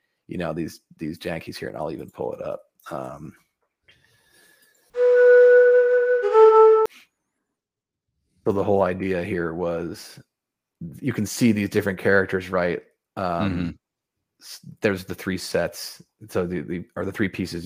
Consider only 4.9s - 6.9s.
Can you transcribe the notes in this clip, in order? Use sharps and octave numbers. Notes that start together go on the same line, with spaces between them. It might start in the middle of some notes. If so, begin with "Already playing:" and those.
B4
G#4
A4
A4